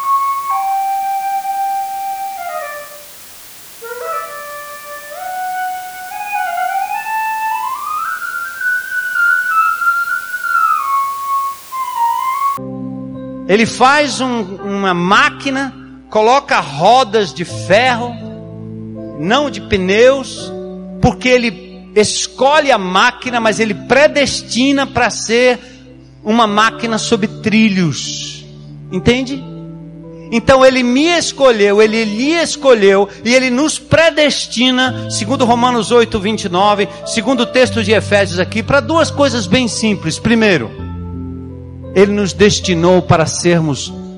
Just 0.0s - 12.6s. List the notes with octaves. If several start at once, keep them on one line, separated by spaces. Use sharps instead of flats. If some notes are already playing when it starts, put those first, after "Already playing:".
Already playing: C#6
G5
G5
F5
D#5
D5
A#4
B4
E5
D5
F#5
G#5
G#5
F#5
F5
F#5
G5
G#5
A5
B5
C6
D6
D#6
E6
G6
F#6
F6
G6
F#6
G6
F#6
F#6
F6
F#6
F#6
E6
F6
F6
F6
F#6
F#6
F6
E6
D#6
C#6
C6
B5
A#5
B5
C6
C#6